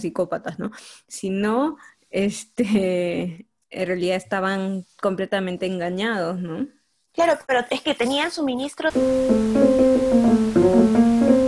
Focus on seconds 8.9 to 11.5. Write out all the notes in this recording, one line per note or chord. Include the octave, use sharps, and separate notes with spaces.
C4
A3
C#4
C4
C4
C4
A#3
A#3
A3
F3
F#3
A#3
A3
A#3
C#4
C4